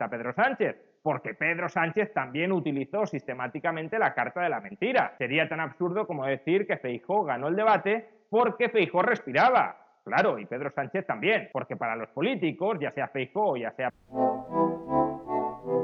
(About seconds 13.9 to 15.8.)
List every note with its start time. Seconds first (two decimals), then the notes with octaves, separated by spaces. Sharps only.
14.09 B2 A3 C4
14.48 E3 G3 B3 E4
14.86 D2 D3 A3 C4 E4
15.24 B2 A3 D4 F#4
15.61 C3 E3 B3